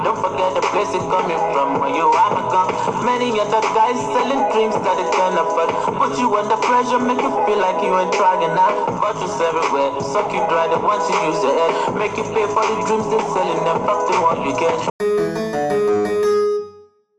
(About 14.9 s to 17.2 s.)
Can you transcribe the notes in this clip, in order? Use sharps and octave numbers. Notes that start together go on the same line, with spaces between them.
G#3
E3
A3
D3
G#3
G#2
G#3
G#4